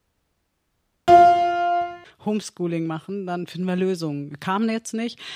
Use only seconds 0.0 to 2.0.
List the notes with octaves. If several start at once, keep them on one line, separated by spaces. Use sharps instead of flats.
F4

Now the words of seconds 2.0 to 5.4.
Homeschooling machen, dann finden wir Lösungen. Kamen jetzt nicht,